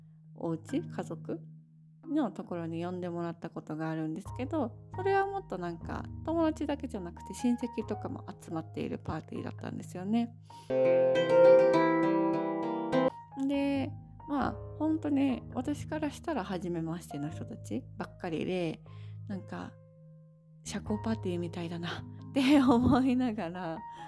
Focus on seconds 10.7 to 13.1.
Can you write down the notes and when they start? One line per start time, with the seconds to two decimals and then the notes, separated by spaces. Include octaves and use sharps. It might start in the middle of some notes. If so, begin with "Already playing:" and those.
Already playing: C3 A3
10.85 F3
11.15 E3 C5
11.29 A#4
11.44 A#3 G4
11.59 G4
11.73 E3 E4
12.03 G3
12.33 E3
12.63 A#3
12.92 E3 C4